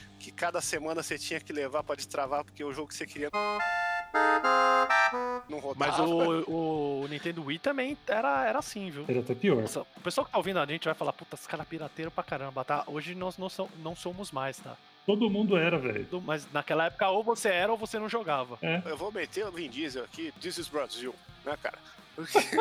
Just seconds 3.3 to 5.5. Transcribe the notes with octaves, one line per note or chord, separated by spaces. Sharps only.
G#3 C6 D#6
F5 A5
D#4 G#4 A4 F5
C4 G#4 F5 F6
E5 G5 A5 A#5 D6 E6
B3